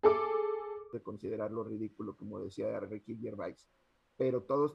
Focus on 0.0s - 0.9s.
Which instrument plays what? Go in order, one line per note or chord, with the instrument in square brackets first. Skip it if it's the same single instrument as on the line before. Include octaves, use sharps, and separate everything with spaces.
[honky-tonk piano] G#4 A4 D6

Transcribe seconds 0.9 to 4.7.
de considerarlo ridículo, como decía Ricky Gervais, pero todos